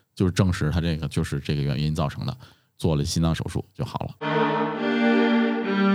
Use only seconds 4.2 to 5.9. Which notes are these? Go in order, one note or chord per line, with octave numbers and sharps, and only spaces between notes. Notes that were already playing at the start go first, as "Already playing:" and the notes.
Already playing: D#3 A3 D4
A#3 D4 G4
G3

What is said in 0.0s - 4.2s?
就是证实他这个就是这个原因造成的。做了心脏手术就好了。